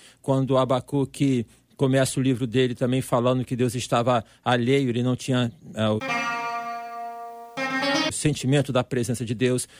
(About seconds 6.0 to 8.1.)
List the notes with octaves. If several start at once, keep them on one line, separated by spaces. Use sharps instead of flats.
C4
A#3
C4
C4
C#4
D#4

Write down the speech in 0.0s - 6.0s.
quando Abacuque começa o livro dele também falando que Deus estava alheio, ele não tinha é, o